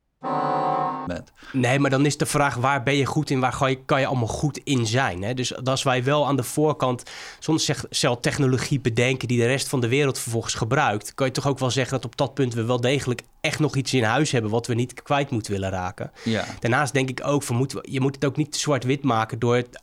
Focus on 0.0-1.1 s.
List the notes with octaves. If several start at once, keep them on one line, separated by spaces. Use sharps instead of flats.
D3 D#3 F#3 B3 C4